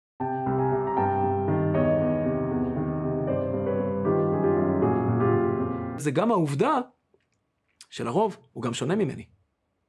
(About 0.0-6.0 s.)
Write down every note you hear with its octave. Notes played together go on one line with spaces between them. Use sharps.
C3 G5 A5
C2
G#5 A#5
C3
A#5
G2 G5 A5
G2
D#3
E2 C#5 D#5
E2
C3
E2
D#3
C3
G2 C5 D5
G2
B4 C#5
G2
D#3 F4 G4
F#2 G#4
F4 G4
F#2
A#2 F#4 G#4
A#2
F4 G4
A#2
F2